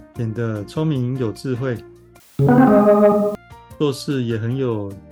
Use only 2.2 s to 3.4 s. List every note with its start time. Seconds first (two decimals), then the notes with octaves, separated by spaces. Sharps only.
2.39 C#3
2.48 B3
2.58 C4
2.67 G#3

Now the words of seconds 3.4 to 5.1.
做事也很有